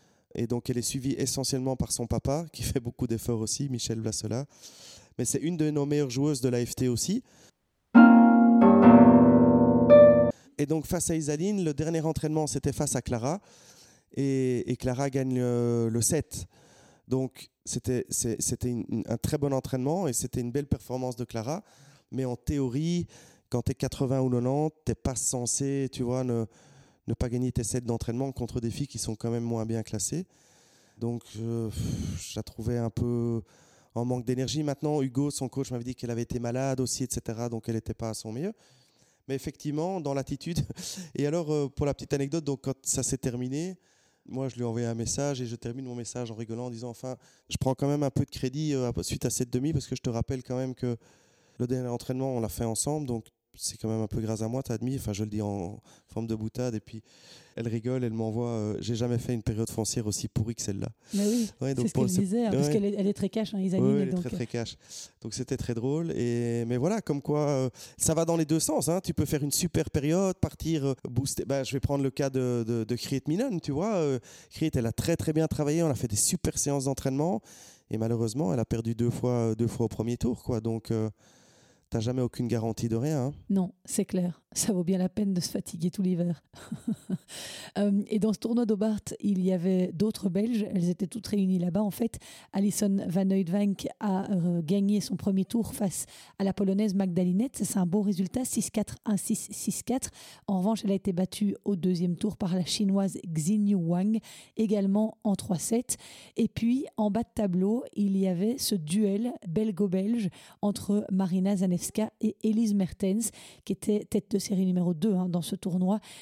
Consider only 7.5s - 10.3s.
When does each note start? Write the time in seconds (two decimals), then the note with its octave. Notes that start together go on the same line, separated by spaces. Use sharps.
7.94 A#3 C4 C#4 D#4 F4 F5
8.61 G2 C#5
8.82 E2 A#2 E3
9.90 D5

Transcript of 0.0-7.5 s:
Et donc elle est suivie essentiellement par son papa, qui fait beaucoup d'efforts aussi, Michel Vlasolar. Mais c'est une de nos meilleures joueuses de l'AFT aussi.